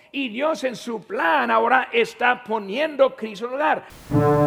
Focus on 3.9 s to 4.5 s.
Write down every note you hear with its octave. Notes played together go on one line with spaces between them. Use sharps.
D3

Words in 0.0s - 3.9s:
Y Dios en su plan ahora está poniendo Cristo en lugar.